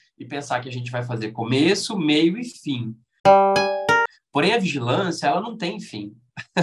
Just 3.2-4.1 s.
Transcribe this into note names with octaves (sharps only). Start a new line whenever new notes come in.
G3
G#5
A#4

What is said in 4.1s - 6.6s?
Porém, a vigilância, ela não tem fim.